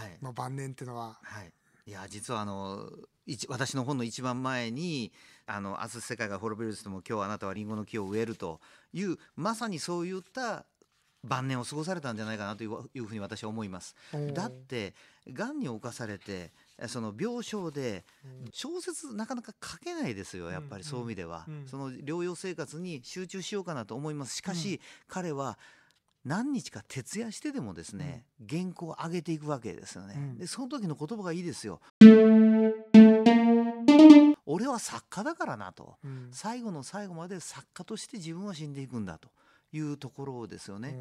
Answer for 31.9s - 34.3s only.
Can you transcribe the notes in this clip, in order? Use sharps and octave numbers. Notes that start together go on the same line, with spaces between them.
A3
A3
A#3
D4
D#4
D4